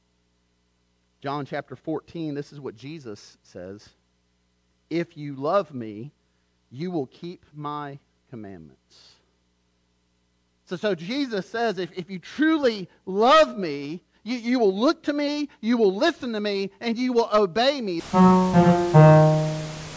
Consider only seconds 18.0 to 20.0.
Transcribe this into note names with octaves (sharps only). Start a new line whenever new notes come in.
F#3
F3
D#3